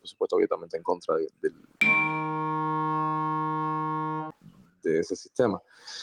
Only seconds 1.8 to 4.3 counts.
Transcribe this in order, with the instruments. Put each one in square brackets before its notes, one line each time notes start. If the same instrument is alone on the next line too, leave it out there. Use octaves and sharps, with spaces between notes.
[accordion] D#3 [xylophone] D7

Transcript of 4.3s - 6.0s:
de ese sistema